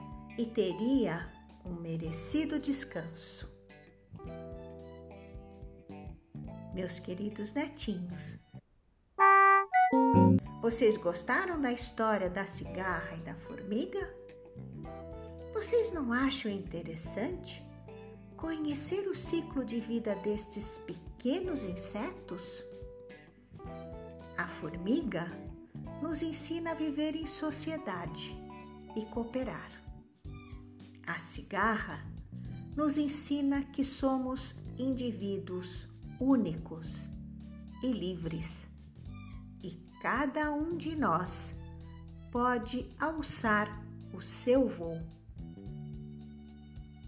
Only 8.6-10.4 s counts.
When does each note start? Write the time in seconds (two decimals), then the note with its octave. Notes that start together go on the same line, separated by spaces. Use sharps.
9.20 G4 A5 C#6
9.74 F#5 B6
9.93 C4 A#4
10.14 G#2 F#3 C4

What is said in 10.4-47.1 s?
vocês gostaram da história da cigarra e da formiga? Vocês não acham interessante conhecer o ciclo de vida destes pequenos insetos? A formiga nos ensina a viver em sociedade e cooperar. A cigarra nos ensina que somos indivíduos únicos e livres, e cada um de nós pode alçar o seu voo.